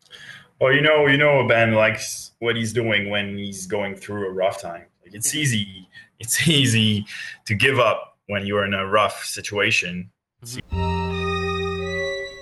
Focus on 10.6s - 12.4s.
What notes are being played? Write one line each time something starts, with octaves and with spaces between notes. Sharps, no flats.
F2 G4 D#5 A#5 E6
D#6 A#6
C#5 B6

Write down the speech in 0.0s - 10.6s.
Well, you know, you know, a band likes what he's doing when he's going through a rough time. Like it's easy, it's easy to give up when you're in a rough situation. It's Mhm.